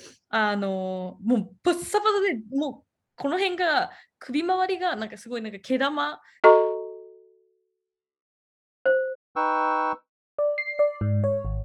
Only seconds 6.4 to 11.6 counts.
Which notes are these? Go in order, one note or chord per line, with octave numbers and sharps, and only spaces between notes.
F#4 A4 D#5 A#5 C#6
C5
D#4 B4 G5 C#6 E6
D5
C7
D5
G#2
C#5
G#1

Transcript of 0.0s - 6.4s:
あのもうバッサバサでもうこの辺が首周りがなんかすごいなんか毛玉